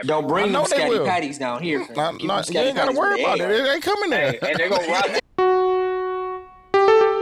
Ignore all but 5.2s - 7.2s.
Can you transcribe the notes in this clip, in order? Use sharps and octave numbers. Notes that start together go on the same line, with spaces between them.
F#4
G4
A4
G4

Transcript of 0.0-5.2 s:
Don't bring I know them scatty patties down here. fam. Not, not, you ain't gotta worry about it. egg. It ain't coming there. Hey, and they gonna rob you.